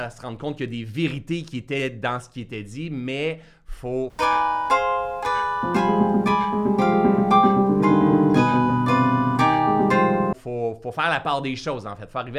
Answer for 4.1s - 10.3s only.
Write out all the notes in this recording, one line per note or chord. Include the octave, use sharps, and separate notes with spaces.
D#4 B4 D5 G#5
G#4 C5 F5 C6
G#4 B4 D5
F3
G3 C5 F5 G#5 B5
G#3
G3
G3
G#3 D5 G#5 B5
G#3
G3
F3 G4 C5 F5
G#3
G3
G3
G#3 C5 G5 D6
G3
G3
D3
D#3 G#4 B4 F5 C6
D3
D#3
D3
B2 B4 D#5 G#5
B2
B2
C3 F4 B4 D5
D#3 D#4 G4 D5 G#5
G#3
G3
F3 F4 C5 G5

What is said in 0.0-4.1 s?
à se rendre compte qu'il y a des vérités qui étaient dans ce qui était dit, mais faut,